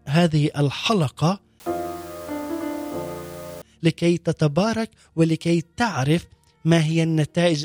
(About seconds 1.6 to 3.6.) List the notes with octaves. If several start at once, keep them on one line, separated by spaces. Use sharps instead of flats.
F2 E3 F4
D4
E4
D4
F2 D3 F3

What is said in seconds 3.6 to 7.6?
لكي تتبارك ولكي تعرف ما هي النتائج